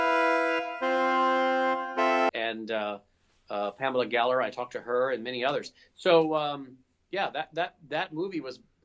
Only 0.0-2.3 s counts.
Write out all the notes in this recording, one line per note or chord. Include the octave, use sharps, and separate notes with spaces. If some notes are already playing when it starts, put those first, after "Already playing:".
Already playing: E4 B4 F5
C4 F4 C5
C4 F4 A4 E5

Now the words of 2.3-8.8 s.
And uh, uh, Pamela Geller, I talked to her and many others. So um, yeah, that that that movie was